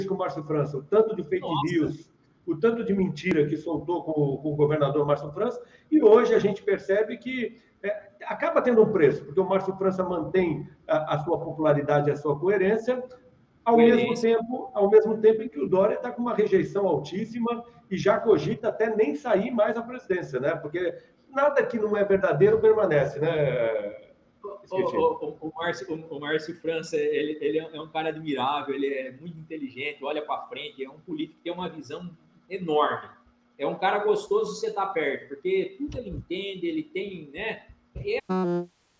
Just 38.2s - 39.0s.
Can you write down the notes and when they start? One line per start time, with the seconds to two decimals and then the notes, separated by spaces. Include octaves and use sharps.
38.29 F#3
38.44 F3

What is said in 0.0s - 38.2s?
com o Márcio França? O tanto de fake Nossa. news, o tanto de mentira que soltou com, com, o governador Márcio França, e hoje a gente percebe que é, acaba tendo um preço, porque o Márcio França mantém a, a sua popularidade, a sua coerência, ao mesmo tempo, ao mesmo tempo em que o Dória está com uma rejeição altíssima e já cogita até nem sair mais à presidência, né? Porque nada que não é verdadeiro permanece, né? O, o, o, Márcio, o, Márcio França, ele, ele é um cara admirável, ele é muito inteligente, olha para frente, é um político que tem uma visão enorme. É um cara gostoso você estar tá perto, porque tudo ele entende, ele tem, né? É